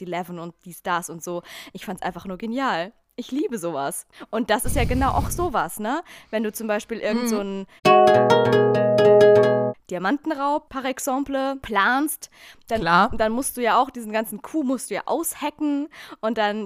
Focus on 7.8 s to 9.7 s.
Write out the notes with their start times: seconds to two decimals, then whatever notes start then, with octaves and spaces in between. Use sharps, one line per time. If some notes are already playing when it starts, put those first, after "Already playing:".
7.85 G#3 F#4
8.07 G#4
8.14 B2
8.30 A#4
8.45 B2
8.52 G#4
8.74 G#3
8.98 G#4
9.05 G#3
9.21 G#4
9.35 B2
9.43 G#4